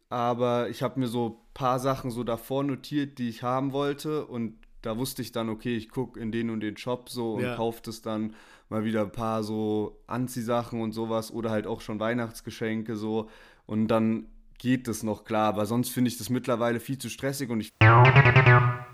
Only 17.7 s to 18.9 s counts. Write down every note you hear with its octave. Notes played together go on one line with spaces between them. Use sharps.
A2
A#2
B2
C3
C#3
B2
C3
B2